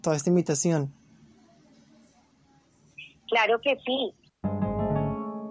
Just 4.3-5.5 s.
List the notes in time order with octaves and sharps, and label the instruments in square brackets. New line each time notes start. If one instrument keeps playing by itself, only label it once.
[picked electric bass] G2 [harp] G#3
[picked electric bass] G#1 [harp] G#3
[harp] A3
[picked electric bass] D3
[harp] C#4